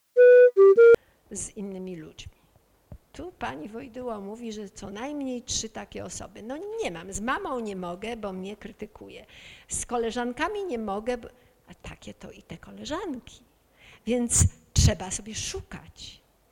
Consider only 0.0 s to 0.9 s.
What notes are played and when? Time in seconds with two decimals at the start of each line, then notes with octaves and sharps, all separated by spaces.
0.17 B4
0.57 G4
0.77 A#4